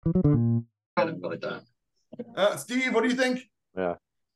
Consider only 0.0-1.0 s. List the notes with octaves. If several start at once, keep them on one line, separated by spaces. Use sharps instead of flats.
E3
F#3
D3
A#2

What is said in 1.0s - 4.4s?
gonna go with that. Uh, Steve, what do you think? Yeah.